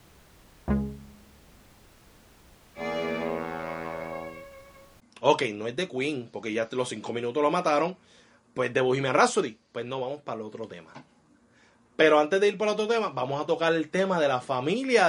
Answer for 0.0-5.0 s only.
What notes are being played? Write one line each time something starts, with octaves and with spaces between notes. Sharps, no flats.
C#2 G#3
E2 A#3 G#4 D5
C#5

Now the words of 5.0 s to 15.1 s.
Ok, no es de Queen, porque ya los cinco minutos lo mataron. Pues de Bohemian Rhapsody, pues no, vamos para el otro tema. Pero antes de ir para otro tema, vamos a tocar el tema de la familia